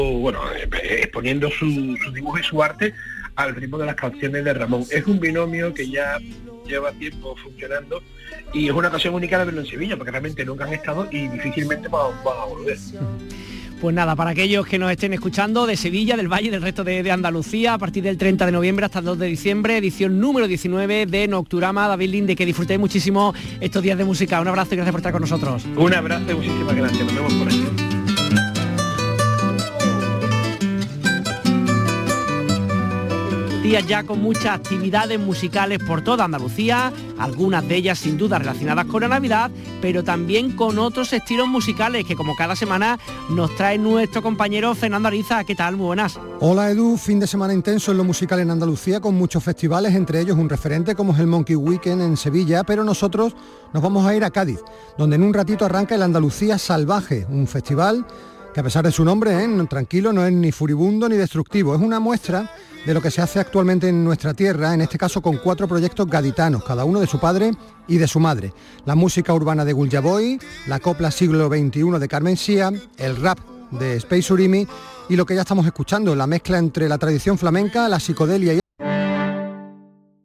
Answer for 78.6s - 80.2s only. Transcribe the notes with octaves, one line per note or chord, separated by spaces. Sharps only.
D3 G3 D4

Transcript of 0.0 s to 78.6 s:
bueno, eh, exponiendo su dibujo y su arte al ritmo de las canciones de Ramón. Es un binomio que ya lleva tiempo funcionando y es una ocasión única de verlo en Sevilla, porque realmente nunca han estado y difícilmente van, a volver. Pues nada, para aquellos que nos estén escuchando de Sevilla, del Valle, del resto de, Andalucía, a partir del 30 de noviembre hasta el 2 de diciembre, edición número 19 de Nocturama, David Linde, que disfrutéis muchísimo estos días de música. Un abrazo y gracias por estar con nosotros. Un abrazo y muchísimas gracias. Nos vemos por aquí. Días ya con muchas actividades musicales por toda Andalucía, algunas de ellas sin duda relacionadas con la Navidad, pero también con otros estilos musicales que como cada semana nos trae nuestro compañero Fernando Ariza. ¿Qué tal? Muy buenas. Hola Edu, fin de semana intenso en lo musical en Andalucía con muchos festivales, entre ellos un referente como es el Monkey Weekend en Sevilla, pero nosotros nos vamos a ir a Cádiz, donde en un ratito arranca el Andalucía Salvaje, un festival que a pesar de su nombre, ¿eh? tranquilo, no es ni furibundo ni destructivo, es una muestra de lo que se hace actualmente en nuestra tierra, en este caso con cuatro proyectos gaditanos, cada uno de su padre y de su madre. La música urbana de Gulja Boy, la copla siglo XXI de Carmen Sia, el rap de Space Urimi y lo que ya estamos escuchando, la mezcla entre la tradición flamenca, la psicodelia y